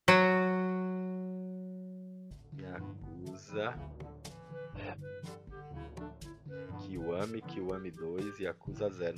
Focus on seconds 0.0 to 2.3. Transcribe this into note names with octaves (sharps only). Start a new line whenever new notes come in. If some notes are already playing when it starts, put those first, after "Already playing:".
F#3 F#4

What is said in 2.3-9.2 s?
Yakuza. Kiwami, Kiwami 2 e Yakuza 0.